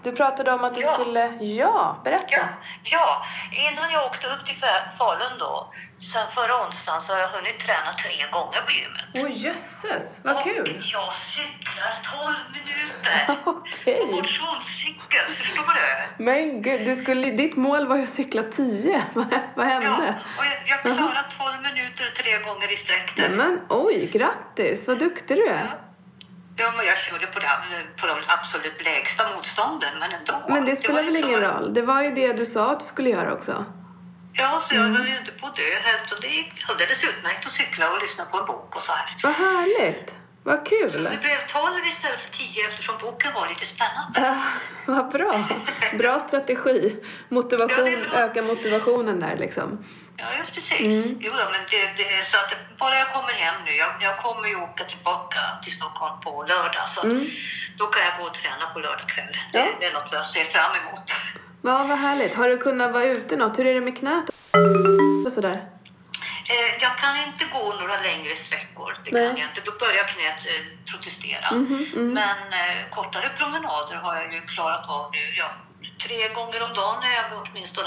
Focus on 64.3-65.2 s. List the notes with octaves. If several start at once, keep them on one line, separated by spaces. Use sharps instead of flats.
F3 G#4
G4
F#4
G4
D4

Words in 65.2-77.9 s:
och sådär? Eh, jag kan inte gå några längre sträckor, det Nej. kan jag inte. Då börjar knät eh, protestera. Mhm, mm. Men eh, kortare promenader har jag ju klarat av nu. Ja, tre gånger om dagen är jag åtminstone